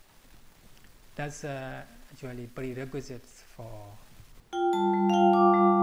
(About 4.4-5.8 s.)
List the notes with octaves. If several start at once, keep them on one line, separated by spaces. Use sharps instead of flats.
F4 G5
G3 A5
G3
F5
F4 G5
F4 D6
G3